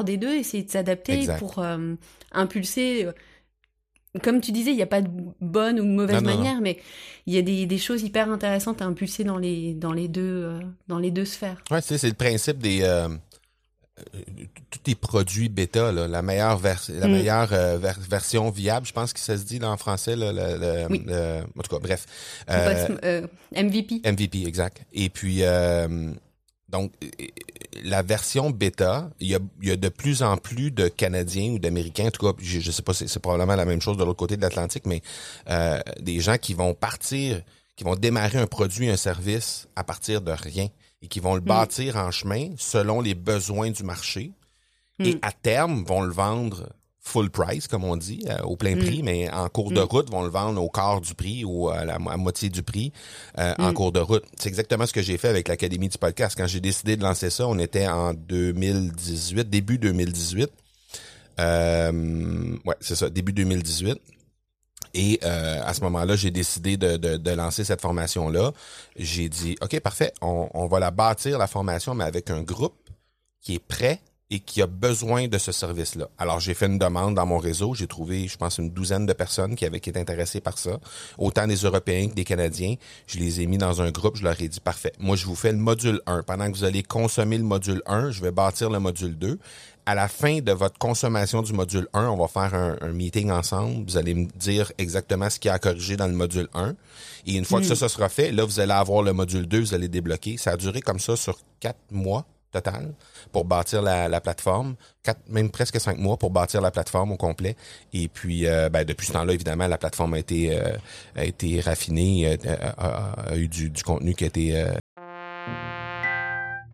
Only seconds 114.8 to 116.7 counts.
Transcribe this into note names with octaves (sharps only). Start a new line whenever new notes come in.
F3
D#2 A#2
G5 B6